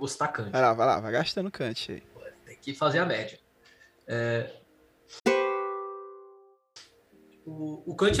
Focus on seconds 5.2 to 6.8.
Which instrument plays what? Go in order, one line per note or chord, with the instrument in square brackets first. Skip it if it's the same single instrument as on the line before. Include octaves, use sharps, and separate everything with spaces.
[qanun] G4 B4 C5 C#6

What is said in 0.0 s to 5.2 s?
vou citar Kant. Vai lá, vai lá, vai gastando Kant aí. Tem que fazer a média. É,